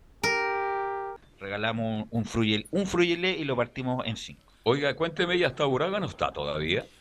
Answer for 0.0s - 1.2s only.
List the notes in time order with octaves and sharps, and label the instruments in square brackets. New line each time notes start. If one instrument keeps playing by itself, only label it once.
[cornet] G4 [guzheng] A#4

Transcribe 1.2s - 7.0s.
Regalamos un, un, fruyel, un fruyelé y lo partimos en cinco. Oiga, cuénteme, ¿ya hasta Uraga no está todavía?